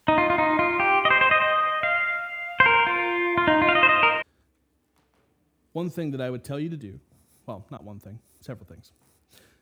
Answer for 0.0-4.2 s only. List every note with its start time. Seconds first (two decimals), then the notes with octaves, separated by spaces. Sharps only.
0.08 D#4
0.18 F4
0.30 F4
0.38 D#4
0.59 F4
0.80 G4
1.05 D#5
1.10 C5
1.21 C5
1.31 D#5
1.42 D#5
1.83 F5
2.60 C5
2.66 A#4
2.87 F4
3.38 F4
3.48 D#4
3.62 F4
3.69 F5
3.75 D#5
3.83 C5
3.89 D#5
4.03 A#4